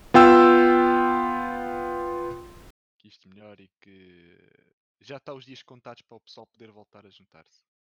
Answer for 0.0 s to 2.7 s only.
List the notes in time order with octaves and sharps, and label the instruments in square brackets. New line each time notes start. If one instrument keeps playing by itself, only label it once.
[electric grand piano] B3 F4 G5 E6